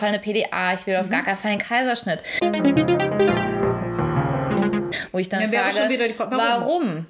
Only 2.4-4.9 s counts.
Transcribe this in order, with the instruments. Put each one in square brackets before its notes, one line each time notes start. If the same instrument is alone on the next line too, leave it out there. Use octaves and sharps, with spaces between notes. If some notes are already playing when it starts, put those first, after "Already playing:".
[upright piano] G#3 [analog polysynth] F4
[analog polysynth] D#4
[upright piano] F2
[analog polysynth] C#4
[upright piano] C#3 [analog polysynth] D#4
[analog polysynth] F4
[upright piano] D#4
[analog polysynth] G4
[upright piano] G#3
[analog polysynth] G4
[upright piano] A#1 [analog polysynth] F4
[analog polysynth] G4
[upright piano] A#2
A#1
F3
D#2
C#3
C4
[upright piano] F3 [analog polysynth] G#3
[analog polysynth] G3
G#3
G#3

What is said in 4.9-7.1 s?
wo ich dann ja, frage, Frage, warum? warum?